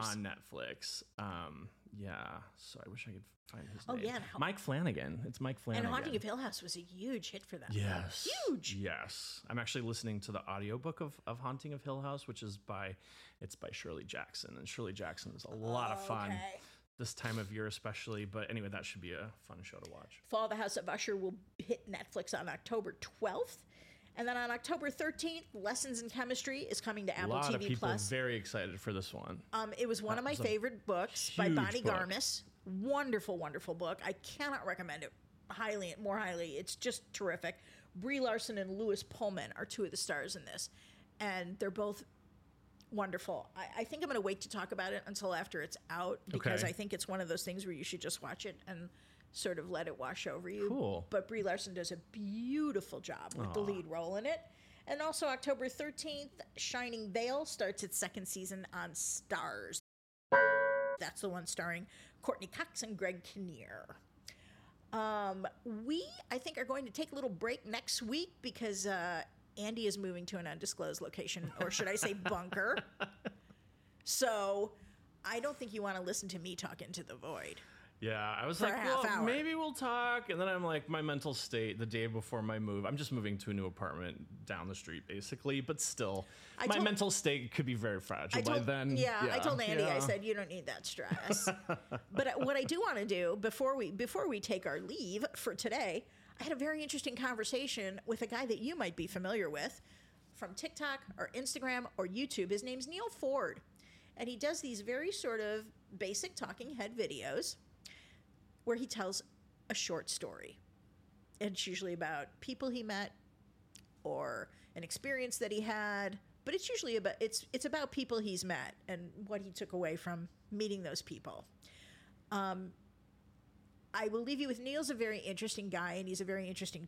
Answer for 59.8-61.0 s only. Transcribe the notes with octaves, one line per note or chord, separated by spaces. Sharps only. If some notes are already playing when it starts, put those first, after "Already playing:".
C#5 B5 F#6 G6 A#6 B6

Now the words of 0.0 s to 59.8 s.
on Netflix. Um, yeah, so I wish I could find his Oh, name. yeah, Mike Flanagan. It's Mike Flanagan. and Haunting of Hill House was a huge hit for them. Yes. Huge. Yes. I'm actually listening to the audiobook of, of Haunting of Hill House, which is by it's by Shirley Jackson. And Shirley Jackson is a lot of fun Okay. This time of year especially. But anyway, that should be a fun show to watch. Fall of the House of Usher will hit Netflix on October 12th. And then on October 13th, Lessons in Chemistry is coming to A Apple lot TV of people Plus. very excited for this one. Um, it was one of my favorite books by Bonnie book. Garmus. Wonderful, wonderful book. I cannot recommend it highly, more highly. It's just terrific. Brie Larson and Lewis Pullman are two of the stars in this, and they're both wonderful. I, I think I'm going to wait to talk about it until after it's out because Okay. I think it's one of those things where you should just watch it and sort of let it wash over you. Cool. But Brie Larson does a beautiful job with the lead role in it. And also October 13th, Shining Vale starts its second season on Starz.